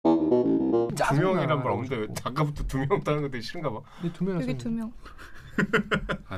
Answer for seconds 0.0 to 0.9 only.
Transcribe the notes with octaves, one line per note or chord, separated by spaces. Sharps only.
E2
D#2
B2
A1
C2
A#2